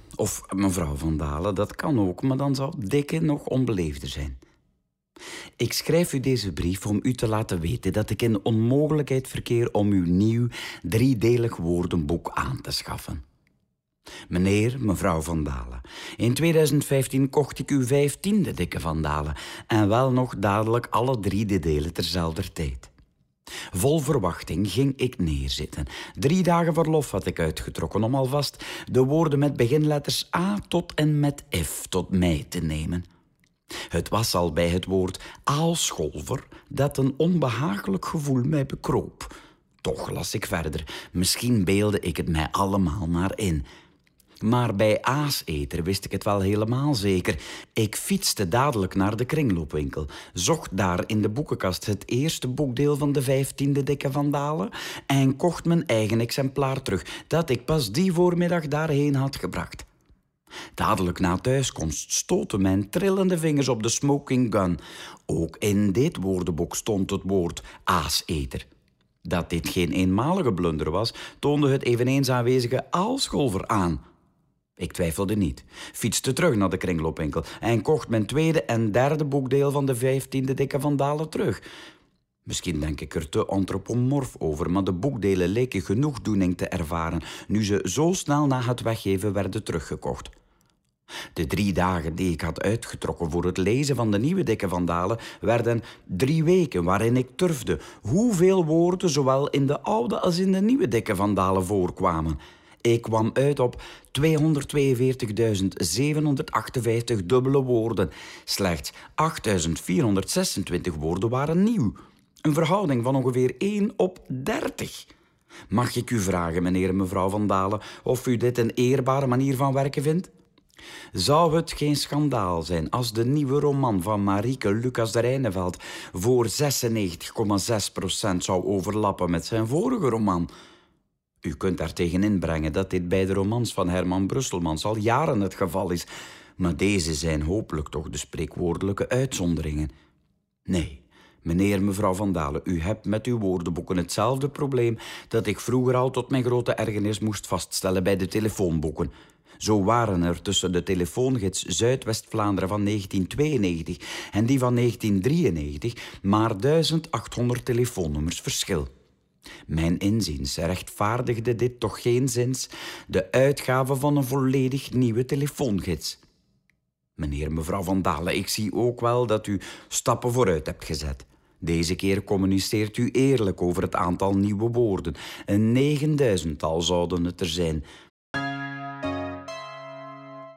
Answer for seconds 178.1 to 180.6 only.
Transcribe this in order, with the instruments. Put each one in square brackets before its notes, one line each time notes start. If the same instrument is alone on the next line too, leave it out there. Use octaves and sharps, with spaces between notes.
[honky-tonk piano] C#3 G#6 [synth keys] F5
[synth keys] F#2 C#4 D#5
E5 C6